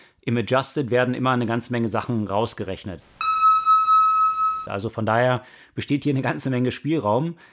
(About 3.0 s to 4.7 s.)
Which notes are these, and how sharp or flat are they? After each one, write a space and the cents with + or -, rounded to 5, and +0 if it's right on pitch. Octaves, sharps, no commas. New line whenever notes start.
E6 -40